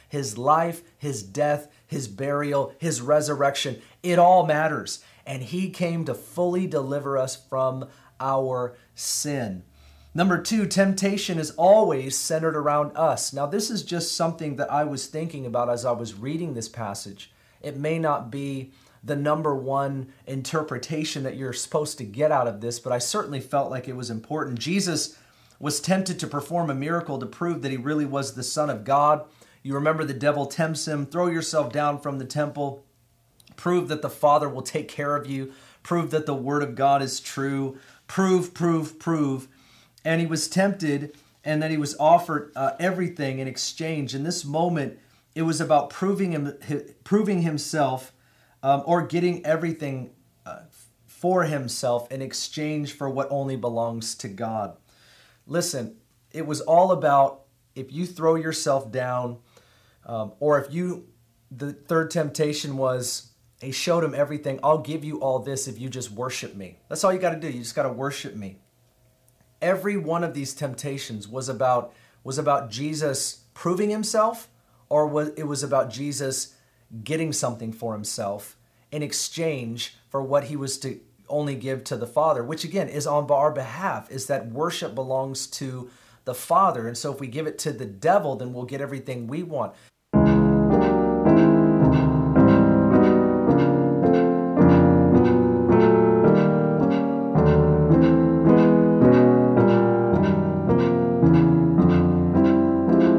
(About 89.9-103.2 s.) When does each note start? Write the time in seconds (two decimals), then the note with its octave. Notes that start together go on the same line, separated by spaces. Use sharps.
90.13 C#2 C#3 E3 G#3
90.69 F#3 A#3 D4 G4
91.25 D#3 G#3 C4 E4
91.80 D2 C3 D#3
92.35 G#2 E3 G3 C4
92.90 G3 B3 D#4 F#4
93.47 C#3 F3 A#3 D4
94.02 F3 A3 C4 F4 A4
94.57 F2 C#3 F3 A#3 D4
95.12 A#2 F#3 B3
95.69 A#2 F#3 A3
96.23 D#3 G3 A#3
96.78 G3 A#3 C#4
97.35 D#2 D3 F#3 A3 D4
97.90 E3 A3 C4
98.44 E3 G#3 B3
99.01 B2 G#3 C#4 F#4 B4
99.56 A#2 G3 A#3
100.11 F#2 D#3 G3
100.67 C3 F3 A#3
101.22 E2 C#3 E3
101.78 F2 D3 F3
102.33 G3 C4 E4
102.88 F3 G#3 C4 E4 G4